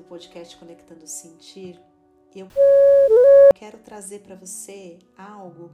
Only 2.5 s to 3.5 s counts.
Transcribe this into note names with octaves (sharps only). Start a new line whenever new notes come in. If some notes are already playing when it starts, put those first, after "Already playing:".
C#5
A4
B4
C#5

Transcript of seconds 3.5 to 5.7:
quero trazer para você algo